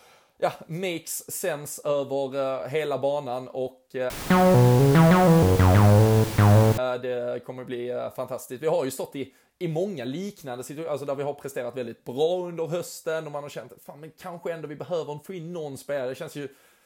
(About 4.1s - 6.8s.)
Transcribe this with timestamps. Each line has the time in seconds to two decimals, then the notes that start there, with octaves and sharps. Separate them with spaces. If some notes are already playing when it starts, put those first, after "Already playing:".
4.30 F#3
4.54 B2
4.79 C#3
4.95 E3
5.11 F#3
5.27 E3
5.42 F#2
5.59 F#2
5.75 G#2
5.98 A2
6.38 G#2
6.55 A2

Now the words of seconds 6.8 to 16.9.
det kommer bli fantastiskt. Vi har ju stått i i många liknande situationer, alltså där vi har presterat väldigt bra under hösten och man har känt, fan men kanske ändå vi behöver få in någon spelare. Det känns ju